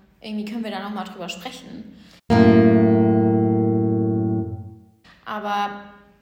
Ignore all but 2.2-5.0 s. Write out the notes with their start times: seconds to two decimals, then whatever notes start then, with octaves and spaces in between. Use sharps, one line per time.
2.30 F#2 A2 A#3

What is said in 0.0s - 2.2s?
irgendwie können wir da nochmal drüber sprechen.